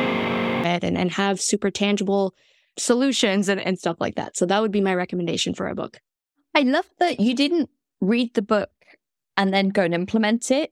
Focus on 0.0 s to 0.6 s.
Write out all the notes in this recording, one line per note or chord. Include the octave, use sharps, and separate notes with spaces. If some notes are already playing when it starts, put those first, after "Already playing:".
Already playing: F#3 A#3 C4 D#4 G#4